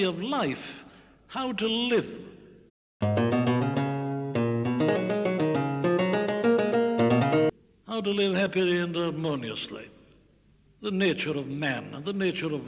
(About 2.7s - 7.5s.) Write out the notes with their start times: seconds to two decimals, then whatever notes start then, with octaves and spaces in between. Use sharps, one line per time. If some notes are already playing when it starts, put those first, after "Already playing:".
3.02 G#2
3.17 A#2
3.32 B2
3.47 B2
3.62 C#3
3.76 C#3
4.35 A#2
4.65 B2
4.80 D#3
4.88 G#3
4.95 F#3
5.10 G#3
5.25 F#3
5.40 D#3
5.54 C#3
5.84 F3
5.99 F#3
6.13 G#3
6.28 G#3
6.44 A#3
6.58 G#3
6.73 A#3
6.99 A#2
7.10 B2
7.21 C#3
7.32 D#3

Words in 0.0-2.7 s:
of life, how to live,